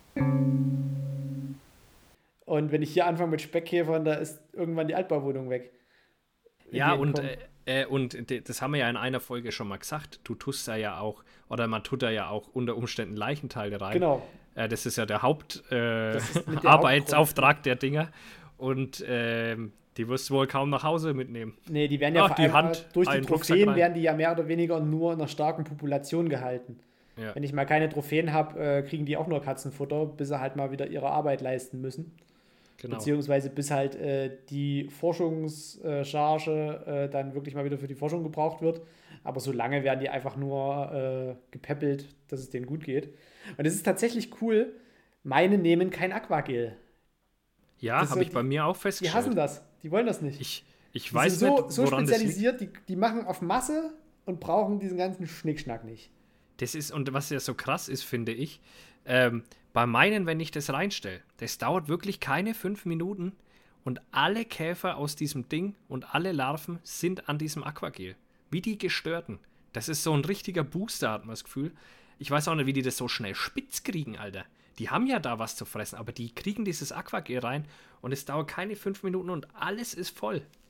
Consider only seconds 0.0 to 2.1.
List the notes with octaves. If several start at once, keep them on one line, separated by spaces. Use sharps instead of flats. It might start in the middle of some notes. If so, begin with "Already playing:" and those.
C#3 C4 C#4